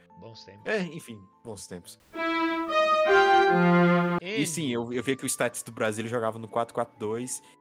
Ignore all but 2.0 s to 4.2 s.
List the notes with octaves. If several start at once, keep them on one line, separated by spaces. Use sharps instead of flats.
E4
D#5
F4 G4 G5
F3 F4